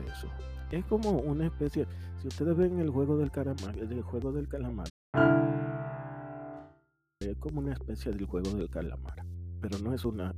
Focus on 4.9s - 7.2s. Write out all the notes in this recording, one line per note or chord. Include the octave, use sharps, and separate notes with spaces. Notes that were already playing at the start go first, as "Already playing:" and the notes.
C2 D3 E4 F6